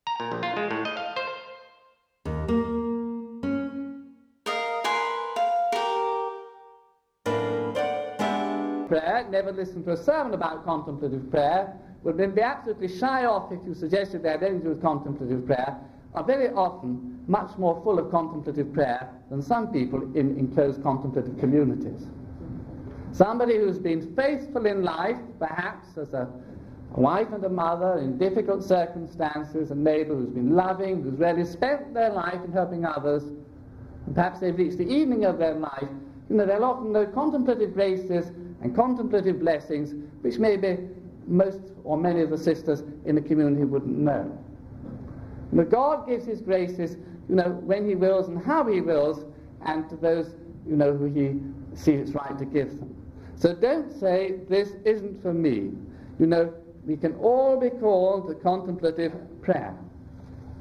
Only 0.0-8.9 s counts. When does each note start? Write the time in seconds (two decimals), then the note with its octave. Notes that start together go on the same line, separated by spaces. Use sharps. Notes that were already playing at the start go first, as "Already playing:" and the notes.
0.07 A#5
0.20 A#2
0.32 A#1
0.43 F4
0.57 G#3
0.71 A2
0.85 D#5
0.97 F5
1.16 C5
2.25 D#2
2.48 A#3
3.43 C#4
4.46 A#4 D#5 F5
4.84 A#4 B4 G#5 C6
5.36 F5
5.72 G4 A#4
7.26 F#2 A2 A#3 D4 B4
7.75 C5 D5 F5 F#5
8.19 G#3 B3 D4 G4 E5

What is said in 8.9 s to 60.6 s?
prayer, never listened to a sermon about contemplative prayer, would then be absolutely shy off if you suggested they had anything to do with contemplative prayer, are very often much more full of contemplative prayer than some people in, in closed contemplative communities. Somebody who's been faithful in life, perhaps as a, a wife and a mother in difficult circumstances, a neighbor who's been loving, who's really spent their life in helping others, and perhaps they've reached the evening of their life, you know, they'll often know contemplative graces and contemplative blessings, which maybe most or many of the sisters in the community wouldn't know. But God gives His graces, you know, when He wills and how He wills, and to those, you know, who He sees it's right to give them. So don't say, this isn't for me. You know, we can all be called to contemplative prayer.